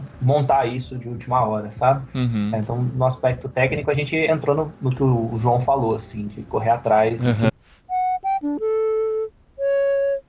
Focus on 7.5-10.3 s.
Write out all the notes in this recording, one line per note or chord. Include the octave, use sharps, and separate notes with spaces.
F#5
G5
D4
A4
C#5